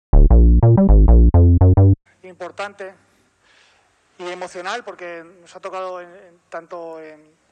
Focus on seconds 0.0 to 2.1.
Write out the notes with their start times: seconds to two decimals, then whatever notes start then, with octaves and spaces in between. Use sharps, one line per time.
0.13 D1
0.30 A#1
0.63 A#2
0.77 G3
0.89 G#1
1.08 A#1
1.34 F2
1.61 F#2
1.77 G2